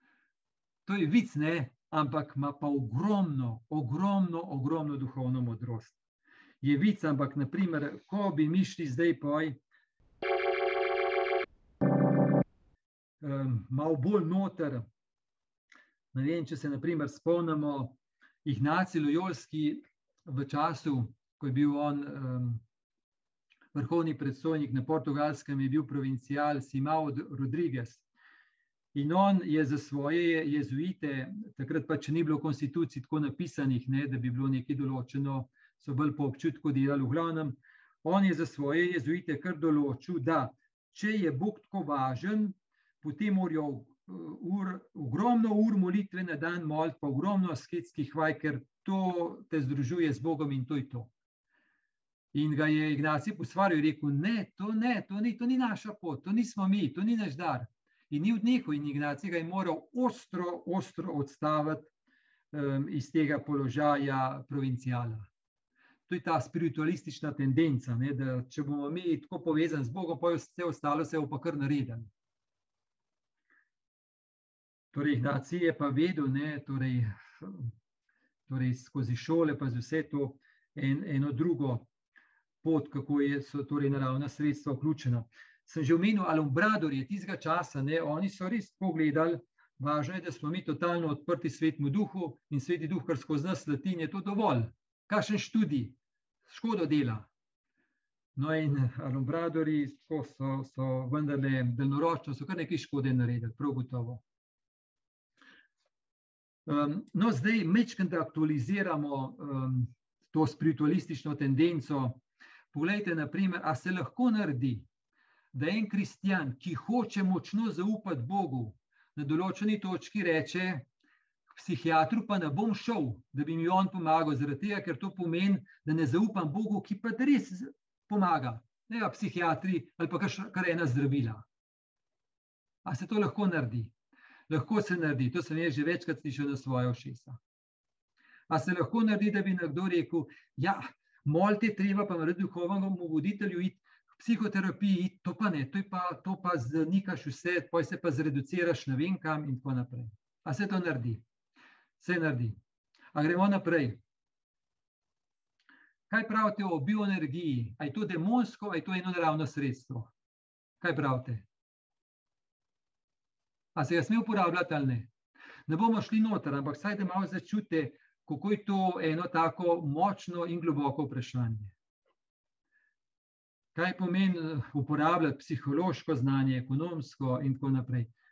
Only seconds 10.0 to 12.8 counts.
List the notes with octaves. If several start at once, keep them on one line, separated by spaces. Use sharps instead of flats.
F#4 G4 A4 C#5 F5 G5
C#3 E3 F#3 G3 C4 D4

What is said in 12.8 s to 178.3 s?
um, malo bolj noter. Ne vem, če se naprimer spomnimo Ignaci Lojolski v času, ko je bil on um, vrhovni predstojnik na portugalskem, je bil provincijal Simao Rodriguez. In on je za svoje jezuite, takrat pa če ni bilo konstitucij tako napisanih, ne, da bi bilo nekaj določeno, so bolj po občutku delali v glavnem. On je za svoje jezuite kar določil, da če je Bog tako važen, potem morajo ur, ogromno ur molitve na dan moliti, pa ogromno asketskih vaj, ker to te združuje z Bogom in to je to. In ga je Ignacij posvaril in rekel, ne, to ne, to ni, to ni naša pot, to nismo mi, to ni naš dar. In ni odnehal, in Ignacij ga je moral ostro, ostro odstaviti um, iz tega položaja provincijala. To je ta spiritualistična tendenca, ne, da če bomo mi tako povezani z Bogom, pa vse ostalo se bo pa kar naredil. Torej, Ignacij je pa vedel, ne, torej, torej skozi šole, pa z vse to en, eno drugo pot, kako je, so torej naravna sredstva vključena sem že omenil alumbradorje tistega časa, ne, oni so res pogledali, važno je, da smo mi totalno odprti svetmu duhu in sveti duh, kar skozi nas latin, je to dovolj. Kakšen študij, škodo dela. No in alumbradori so, so vendarle delnoročno, so kar nekaj škode naredili, prav gotovo. Um, no, zdaj mečkam, da aktualiziramo um, to spiritualistično tendenco. Poglejte, naprimer, a se lahko naredi, da en kristjan, ki hoče močno zaupati Bogu, na določeni točki reče: Psihiatru pa ne bom šel, da bi mi on pomagal, zaradi tega, ker to pomeni, da ne zaupam Bogu, ki pa res pomaga. Ne pa psihiatri ali pa kar ena zdravila. A se to lahko naredi? Lahko se naredi, to sem že večkrat slišal na svoje ošesa. A se lahko naredi, da bi nekdo rekel: Ja, molite, treba pa narediti duhovnemu voditelju iti psihoterapiji, to pa ne, to pa, to pa zanikaš vse, pa se pa zreduciraš na vem kam in tako naprej. A se to naredi? Se naredi. A gremo naprej. Kaj pravite o bioenergiji? A je to demonsko, a je to eno naravno sredstvo? Kaj pravite? A se ga sme uporabljati ali ne? Ne bomo šli noter, ampak saj da malo začutite, kako je to eno tako močno in globoko vprašanje. kaj pomeni eh, uporabljati psihološko znanje, ekonomsko in tako naprej.